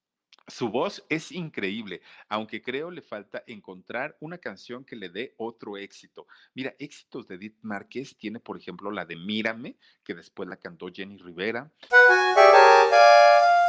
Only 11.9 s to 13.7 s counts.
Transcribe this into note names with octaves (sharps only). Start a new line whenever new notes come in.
B4 F#5
F#4 G#5
G4 G#4 D5 E5 C#6
G4 G#4 A#4 C#5 G#5 A5
D5 F5 G#5
F5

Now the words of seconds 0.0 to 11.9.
Su voz es increíble, aunque creo le falta encontrar una canción que le dé otro éxito. Mira, éxitos de Edith Márquez tiene, por ejemplo, la de Mírame, que después la cantó Jenny Rivera,